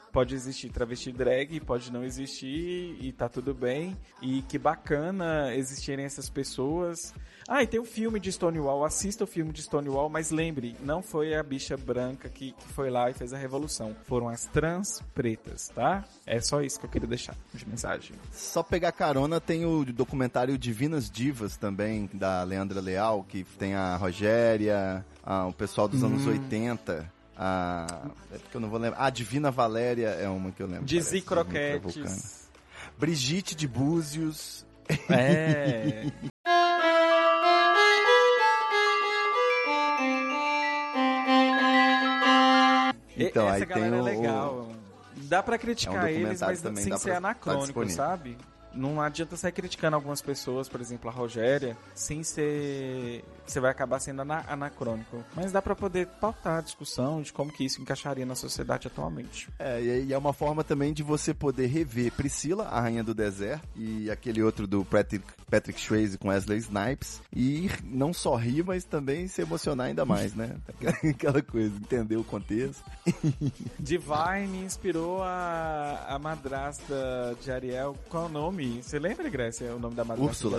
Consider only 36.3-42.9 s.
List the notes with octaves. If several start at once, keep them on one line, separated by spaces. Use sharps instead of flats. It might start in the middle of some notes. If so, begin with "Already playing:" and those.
F4 G#6
F6
E4 E6
E6
D6
D6
F4 E6
G#6
G#4 G#6
B6
B4
A4
G#4 C7
D6
G#4
B4
D7
D4
C4 E7
E7
D4 F7
D7
B6
C4
C4
G#6
C4 A6
B6
G#6
E6
C4 D6
E6
F6
F6